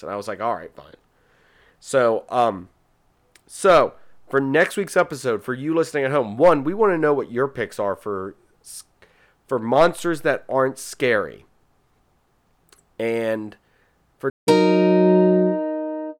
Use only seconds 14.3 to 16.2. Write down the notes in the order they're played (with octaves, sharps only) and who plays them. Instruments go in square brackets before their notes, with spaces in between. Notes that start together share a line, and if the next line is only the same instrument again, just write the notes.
[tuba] F#3 [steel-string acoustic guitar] D#4 A#4